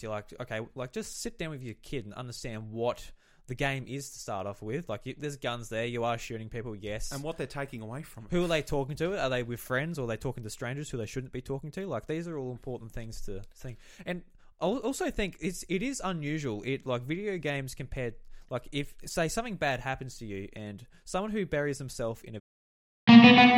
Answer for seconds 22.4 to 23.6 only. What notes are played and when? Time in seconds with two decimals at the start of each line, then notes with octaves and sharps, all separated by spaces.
23.09 A#3
23.24 B3
23.38 B3